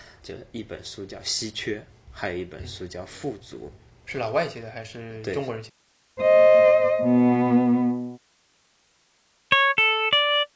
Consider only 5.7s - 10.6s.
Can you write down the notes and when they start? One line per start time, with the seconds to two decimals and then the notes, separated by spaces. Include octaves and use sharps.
6.20 C5 D#5
7.03 B2 B3
9.52 C#5
9.78 A4
10.13 D5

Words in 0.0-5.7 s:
就一本书叫《稀缺》，还有一本书叫《富足》。是老外写的还是中国人写？